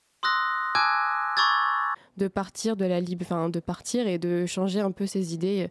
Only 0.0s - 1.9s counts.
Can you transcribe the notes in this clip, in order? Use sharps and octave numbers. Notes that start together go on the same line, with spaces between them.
C6 D#6 E6 F#6 A#6
G#5 A5 D6 E6 F#6 G#6
B5 C#6 D6 E6 G#6 A6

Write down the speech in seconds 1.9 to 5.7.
de partir de la lib- enfin de partir et de changer un peu ses idées.